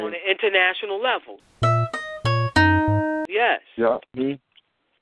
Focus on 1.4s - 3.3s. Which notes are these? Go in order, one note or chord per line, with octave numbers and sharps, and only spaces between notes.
A#2 E5
D#5
A#2 C#5
F#2 D#4
G#2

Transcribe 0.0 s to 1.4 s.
On an international level.